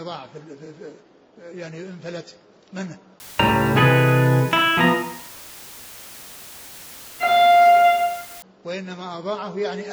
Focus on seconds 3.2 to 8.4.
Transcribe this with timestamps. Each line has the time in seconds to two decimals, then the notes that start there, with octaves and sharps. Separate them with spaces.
3.39 C#2 A2 G3 A#5
3.76 C3 E3 G#3 G#4 A4 B4
4.53 E4
4.77 F3 B3 A#5
7.22 F5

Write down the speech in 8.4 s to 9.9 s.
وإنما أضاعه يعني